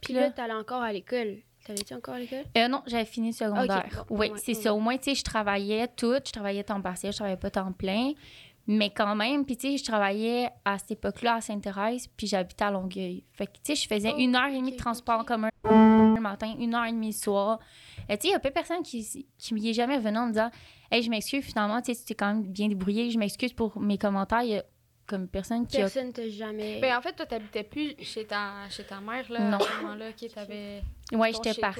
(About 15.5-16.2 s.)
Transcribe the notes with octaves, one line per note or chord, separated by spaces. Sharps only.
A3